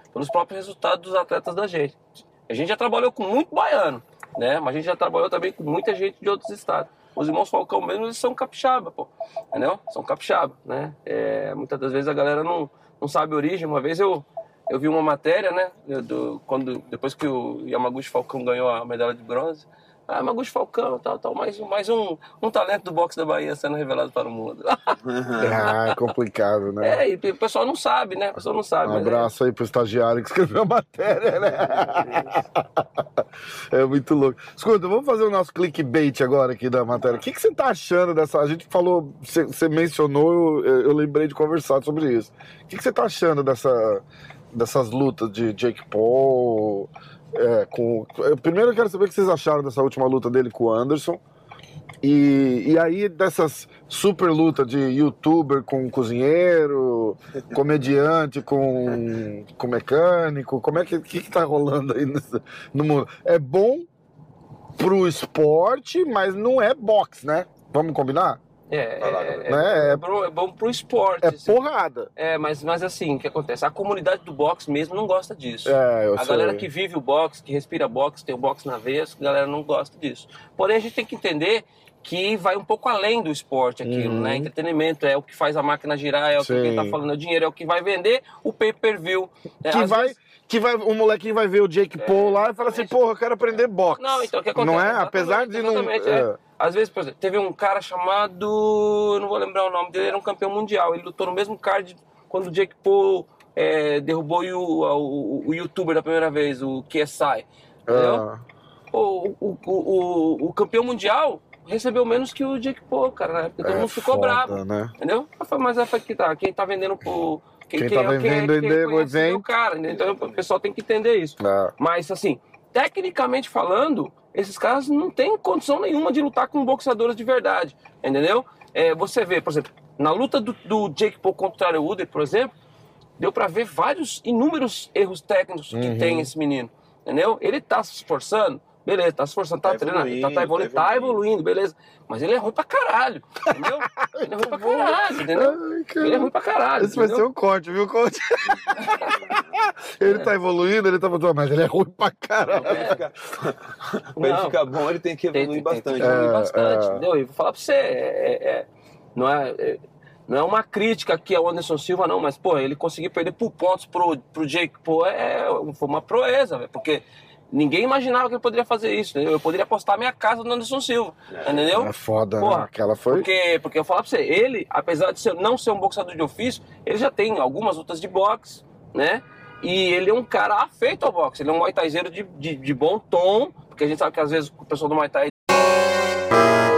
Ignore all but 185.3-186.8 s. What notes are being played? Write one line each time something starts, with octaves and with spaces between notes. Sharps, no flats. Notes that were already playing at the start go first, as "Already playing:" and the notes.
F#2 G3 F#4 C5 C#5 G#5
A#2 E4 G4 G#4 A#4 D#5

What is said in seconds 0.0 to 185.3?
pelos próprios resultados dos atletas da gente. A gente já trabalhou com muito baiano, né? Mas a gente já trabalhou também com muita gente de outros estados. Os irmãos Falcão mesmo, eles são capixaba, pô, entendeu? São capixaba, né? É, muitas das vezes a galera não, não sabe a origem. Uma vez eu, eu vi uma matéria, né? Do, quando, depois que o Yamaguchi Falcão ganhou a medalha de bronze, ah, Yamaguchi Falcão, tal, tal, mais, um- mais um, um talento do boxe da Bahia sendo revelado para o mundo. Ah, é complicado, né? é, e o pessoal não sabe, né? O pessoal não sabe. Um é- abraço aí pro estagiário que escreveu a matéria, né? É muito louco. Escuta, vamos fazer o nosso clickbait agora aqui da matéria. O que, que você tá achando dessa. A gente falou, você, você mencionou, eu, eu lembrei de conversar sobre isso. O que, que você tá achando dessa, dessas lutas de Jake Paul? É, com, eu- primeiro eu quero saber o que vocês acharam dessa última luta dele com o Anderson. E, e aí, dessas super lutas de youtuber com cozinheiro, comediante com, com mecânico, como é que, que, que tá rolando aí nesse- no mundo? É bom pro esporte, mas não é boxe, né? Vamos combinar? É, lá, é, Gabriel. é, é bom, é bom pro esporte. É assim. porrada. É, mas, mas assim, o que acontece? A comunidade do boxe mesmo não gosta disso. É, eu a sei. galera que vive o boxe, que respira boxe, tem o boxe na veia, a galera não gosta disso. Porém, a gente tem que entender que vai um pouco além do esporte aquilo, Uhum. né? Entretenimento é o que faz a máquina girar, é o que Sim. quem tá falando é o dinheiro, é o que vai vender o pay-per-view. É, Que vai, vezes- que vai, o molequinho vai ver o Jake Paul lá e fala assim, porra, eu quero aprender boxe. Não, então o que acontece? Não é? Apesar de não. é. é. Às vezes, por exemplo, teve um cara chamado. eu Não vou lembrar o nome dele, era um campeão mundial. Ele lutou no mesmo card quando o Jake Paul é, derrubou o, o, o youtuber da primeira vez, o KSI. Entendeu? Ah, o, o, o, o campeão mundial recebeu menos que o Jake Paul, cara, na época. Todo é mundo ficou foda, bravo. né? Entendeu? Mas é que tá. Quem tá vendendo pro. Quem tá vendendo quem o conhece evento. o cara, né? Então o pessoal tem que entender isso. É. Mas, assim, tecnicamente falando, esses caras não têm condição nenhuma de lutar com boxeadores de verdade, entendeu? É, você vê, por exemplo, na luta do, do Jake Paul contra o Woodley, por exemplo, deu pra ver vários, inúmeros erros técnicos que Uhum. tem esse menino, entendeu? Ele tá se esforçando, beleza, tá se esforçando, tá, Tá treinando, tá, evoluindo, tá evoluindo, tá tá evoluindo. beleza. Mas ele é ruim pra caralho, entendeu? ele é ruim pra caralho, entendeu? Ai, cara. Ele é ruim pra caralho. Esse vai ser um corte, viu, corte? ele tá evoluindo, ele tá botando, mas ele é ruim pra caralho. Ele ficar, pra ele Não. ficar bom, ele tem que Tem, evoluir tem, tem bastante. que evoluir É, bastante, é. entendeu? E vou falar pra você, é, é- não é, é- Não é uma crítica aqui ao Anderson Silva, não, mas, pô, ele conseguir perder por pontos pro, pro Jake Paul é, foi uma proeza, velho, porque ninguém imaginava que ele poderia fazer isso, entendeu? Eu poderia apostar minha casa no Anderson Silva, entendeu? É foda, Porra, né? Aquela foi. Porque, porque eu falo pra você, ele, apesar de ser, não ser um boxeador de ofício, ele já tem algumas lutas de boxe, né? E ele é um cara afeito ao boxe, ele é um muay thaizeiro de, de, de bom tom, porque a gente sabe que às vezes o pessoal do Muay Thai